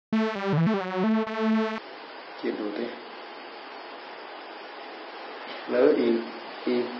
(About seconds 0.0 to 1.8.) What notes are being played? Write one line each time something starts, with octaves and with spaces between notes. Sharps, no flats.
A3
G3
D3
E3
A3
G3
F#3
A3
A3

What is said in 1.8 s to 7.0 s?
คิดดูดิแล้วอีกอีก